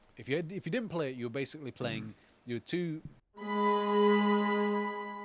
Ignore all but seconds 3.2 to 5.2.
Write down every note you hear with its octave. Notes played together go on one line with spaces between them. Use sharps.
G#3 B5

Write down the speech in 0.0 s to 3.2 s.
if you had, if you didn't play it, you were basically playing you were two